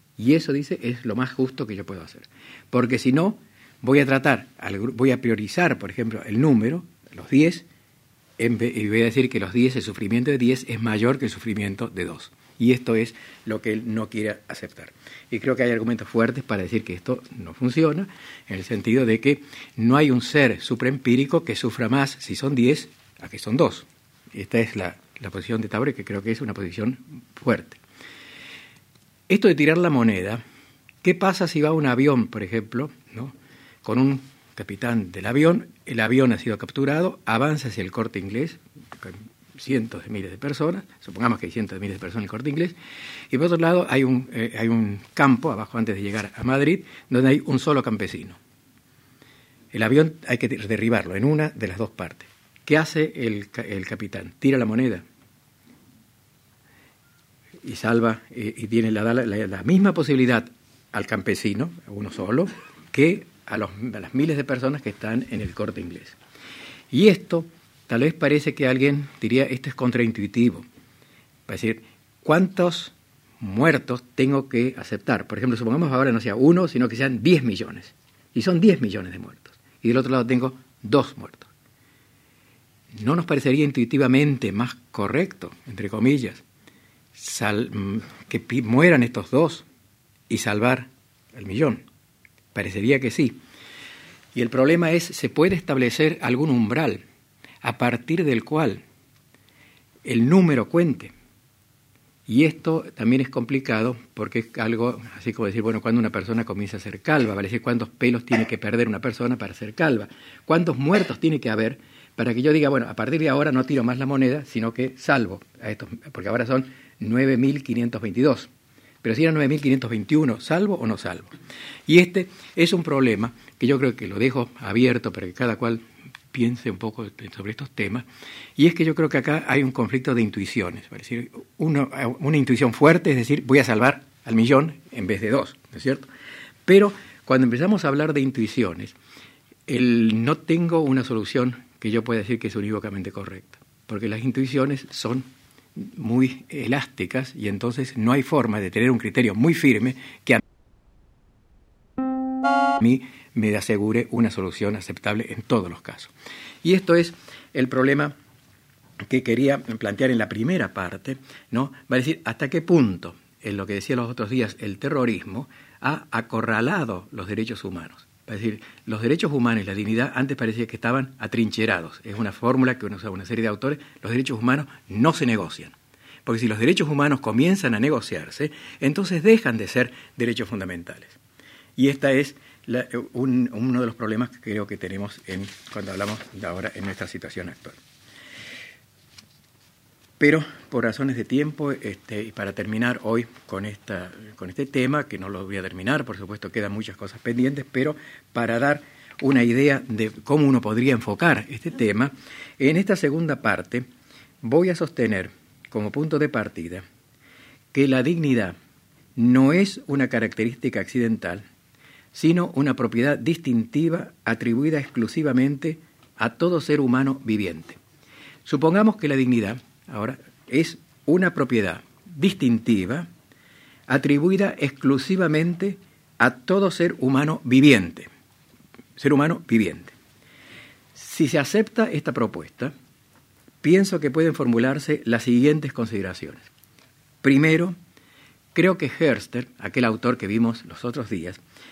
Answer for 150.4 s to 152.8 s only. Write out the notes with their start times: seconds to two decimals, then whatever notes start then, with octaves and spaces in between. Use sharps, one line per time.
151.98 C4
152.44 C#4 F5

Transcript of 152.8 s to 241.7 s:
mí me asegure una solución aceptable en todos los casos. Y esto es el problema que quería plantear en la primera parte, ¿no? Va a decir hasta qué punto, en lo que decía los otros días, el terrorismo ha acorralado los derechos humanos. Es decir, los derechos humanos y la dignidad antes parecía que estaban atrincherados. Es una fórmula que usa una serie de autores. Los derechos humanos no se negocian. Porque si los derechos humanos comienzan a negociarse, entonces dejan de ser derechos fundamentales. Y este es uno de los problemas que creo que tenemos en, cuando hablamos de ahora en nuestra situación actual. Pero por razones de tiempo, este, y para terminar hoy con, esta, con este tema, que no lo voy a terminar, por supuesto quedan muchas cosas pendientes, pero para dar una idea de cómo uno podría enfocar este tema, en esta segunda parte voy a sostener como punto de partida que la dignidad no es una característica accidental, sino una propiedad distintiva atribuida exclusivamente a todo ser humano viviente. Supongamos que la dignidad, ahora, es una propiedad distintiva atribuida exclusivamente a todo ser humano viviente. Ser humano viviente. Si se acepta esta propuesta, pienso que pueden formularse las siguientes consideraciones. Primero, creo que Herster, aquel autor que vimos los otros días,